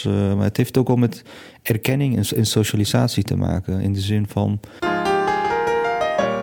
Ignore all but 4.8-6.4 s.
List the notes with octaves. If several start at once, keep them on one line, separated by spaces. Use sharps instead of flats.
G#2 F3 G#3 F4
G4
G#4
G#4
A#4
A#4
F5
D#5
A#2 G3 C#5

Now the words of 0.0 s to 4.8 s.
Uh, maar het heeft ook wel met erkenning en, socialisatie te maken. In de zin van,